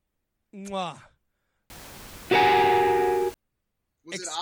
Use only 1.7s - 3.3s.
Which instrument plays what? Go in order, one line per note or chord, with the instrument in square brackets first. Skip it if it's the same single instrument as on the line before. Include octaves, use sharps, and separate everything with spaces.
[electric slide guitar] F#4 G4 A#4 B4 F#5 G#5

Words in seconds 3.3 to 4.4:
was it awesome?